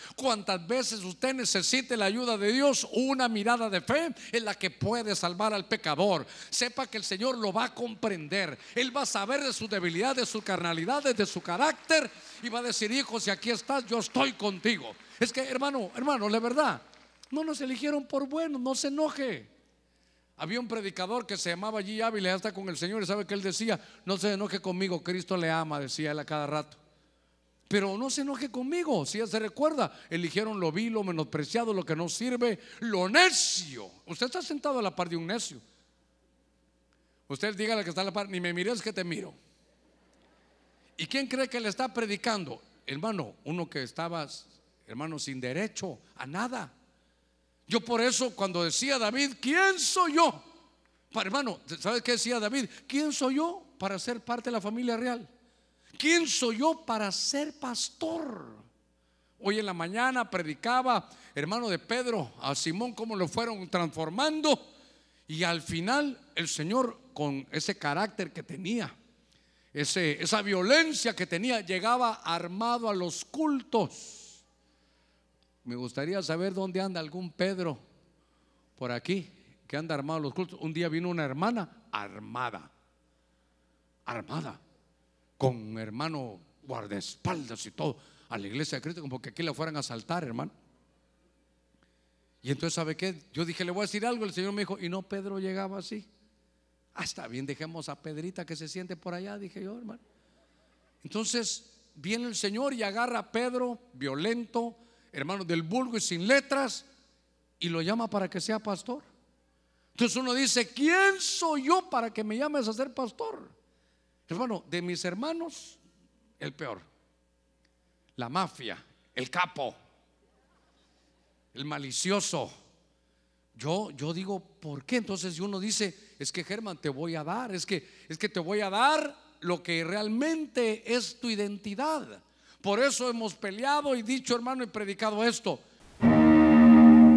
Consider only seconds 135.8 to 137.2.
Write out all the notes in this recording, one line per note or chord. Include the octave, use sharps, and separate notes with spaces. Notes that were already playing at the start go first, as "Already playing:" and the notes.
D#2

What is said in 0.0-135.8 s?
Cuantas veces usted necesite la ayuda de Dios, una mirada de fe en la que puede salvar al pecador. Sepa que el Señor lo va a comprender. Él va a saber de su debilidad, de su carnalidad, de su carácter y va a decir, hijo, si aquí estás, yo estoy contigo. Es que, hermano, hermano, la verdad, no nos eligieron por buenos, no se enoje. Había un predicador que se llamaba allí Ávila, hasta con el Señor, y sabe que él decía, no se enoje conmigo, Cristo le ama, decía él a cada rato. Pero no se enoje conmigo, si ya se recuerda, eligieron lo vil, lo menospreciado, lo que no sirve, lo necio. Usted está sentado a la par de un necio. Usted dígale que está a la par, ni me mires que te miro. ¿Y quién cree que le está predicando? hermano, uno que estaba, hermano, sin derecho a nada. Yo por eso cuando decía David, ¿quién soy yo? Para, hermano, ¿sabes qué decía David? ¿Quién soy yo para ser parte de la familia real? ¿Quién soy yo para ser pastor? Hoy en la mañana predicaba, hermano de Pedro, a Simón, cómo lo fueron transformando. Y al final el Señor, con ese carácter que tenía, ese, esa violencia que tenía, llegaba armado a los cultos. Me gustaría saber dónde anda algún Pedro por aquí que anda armado los cultos. Un día vino una hermana armada, armada, con hermano guardaespaldas y todo a la iglesia de Cristo como que aquí la fueran a asaltar, hermano. Y entonces, ¿sabe qué? Yo dije, le voy a decir algo. El Señor me dijo, y no, Pedro llegaba así. Ah, está bien, dejemos a Pedrita que se siente por allá, dije yo, hermano. Entonces, viene el Señor y agarra a Pedro, violento, hermano del vulgo y sin letras, y lo llama para que sea pastor. Entonces uno dice, ¿quién soy yo para que me llames a ser pastor? Hermano, de mis hermanos, el peor la mafia, el capo, el malicioso. Yo, yo digo, ¿por qué? Entonces uno dice, es que Germán, te voy a dar, es que, es que te voy a dar lo que realmente es tu identidad. Por eso hemos peleado y dicho, hermano, y predicado esto.